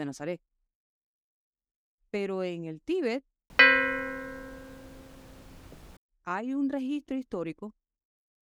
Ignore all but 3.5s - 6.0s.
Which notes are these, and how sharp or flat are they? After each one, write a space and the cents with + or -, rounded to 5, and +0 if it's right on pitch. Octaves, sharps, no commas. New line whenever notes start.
C4 +25 B4 +0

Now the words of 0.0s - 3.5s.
de Nazaret. Pero en el Tíbet